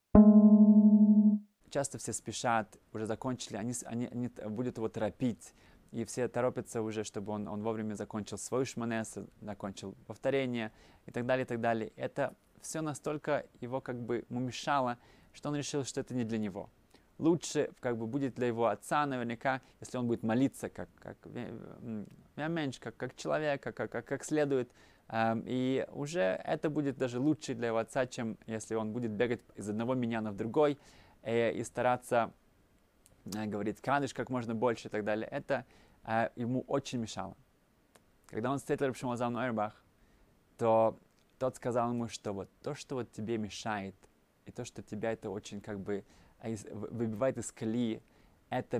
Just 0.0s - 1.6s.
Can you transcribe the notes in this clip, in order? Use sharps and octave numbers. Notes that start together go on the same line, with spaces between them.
G#3 A3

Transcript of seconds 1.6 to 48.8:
часто все спешат, уже закончили, они, они, они будут его торопить, и все торопятся уже, чтобы он, он вовремя закончил свою шманес, закончил повторение и так далее, и так далее. Это все настолько его как бы ему мешало, что он решил, что это не для него. Лучше как бы будет для его отца наверняка, если он будет молиться как, как, меньше, как, как человек, как, как, как следует, Um, и уже это будет даже лучше для его отца, чем если он будет бегать из одного миньяна в другой э, и стараться э, говорить кадыш как можно больше и так далее. Это э, ему очень мешало. Когда он встретил Рабшимазам Нойрбах, то тот сказал ему, что вот то, что вот тебе мешает, и то, что тебя это очень как бы выбивает из колеи, это